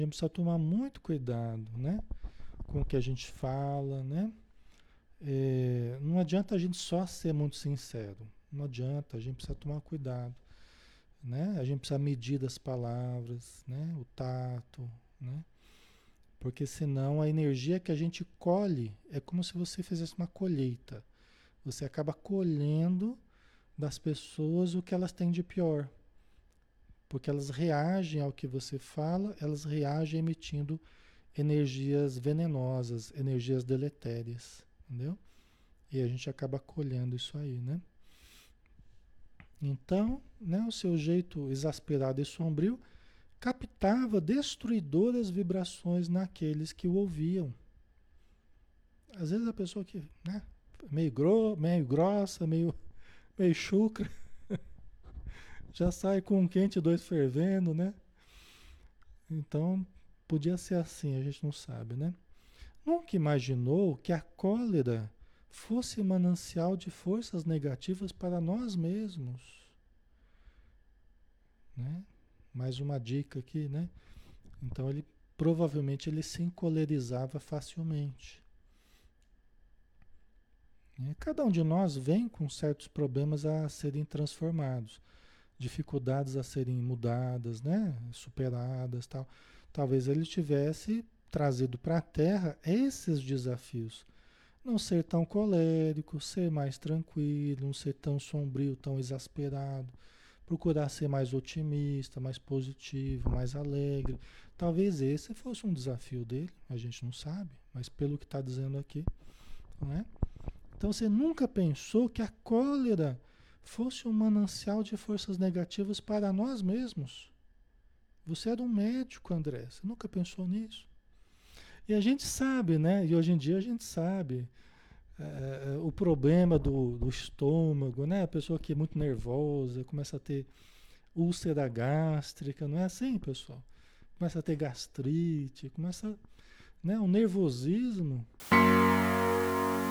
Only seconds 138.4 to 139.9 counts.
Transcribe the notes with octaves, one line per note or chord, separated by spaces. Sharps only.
F#2 A#3 C6 B6 C#7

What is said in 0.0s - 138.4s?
gente precisa tomar muito cuidado, né? Com o que a gente fala, né? É, não adianta a gente só ser muito sincero. Não adianta, a gente precisa tomar cuidado. Né? A gente precisa medir das palavras, né? o tato, né? Porque senão a energia que a gente colhe é como se você fizesse uma colheita. Você acaba colhendo das pessoas o que elas têm de pior. Porque elas reagem ao que você fala, elas reagem emitindo energias venenosas, energias deletérias entendeu? E a gente acaba colhendo isso aí, né? Então, né, o seu jeito exasperado e sombrio captava destruidoras vibrações naqueles que o ouviam. Às vezes a pessoa que, né, meio, gro meio grossa, meio, meio chucra, já sai com um quente e dois fervendo, né? Então, podia ser assim, a gente não sabe, né? Nunca imaginou que a cólera fosse manancial de forças negativas para nós mesmos. Né? Mais uma dica aqui, né? Então ele provavelmente ele se encolerizava facilmente. Né? Cada um de nós vem com certos problemas a serem transformados. Dificuldades a serem mudadas, né? Superadas, tal. Talvez ele tivesse trazido para a Terra esses desafios. Não ser tão colérico, ser mais tranquilo, não ser tão sombrio, tão exasperado, procurar ser mais otimista, mais positivo, mais alegre. Talvez esse fosse um desafio dele, a gente não sabe, mas pelo que está dizendo aqui, não é? Então você nunca pensou que a cólera fosse um manancial de forças negativas para nós mesmos? Você era um médico, André, você nunca pensou nisso? E a gente sabe, né? E hoje em dia a gente sabe é, o problema do, do, estômago, né? A pessoa que é muito nervosa começa a ter úlcera gástrica, não é assim, pessoal? Começa a ter gastrite, começa, né? O nervosismo